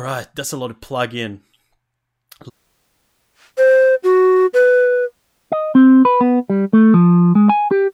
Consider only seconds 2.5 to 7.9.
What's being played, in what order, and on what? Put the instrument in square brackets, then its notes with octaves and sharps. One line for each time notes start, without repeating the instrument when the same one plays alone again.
[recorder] C5
F#4
B4
[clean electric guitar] D#5
C4
B4
B3
G3
A3
F3
G#3
G#5
G4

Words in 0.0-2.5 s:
right, that's a lot of plug in. A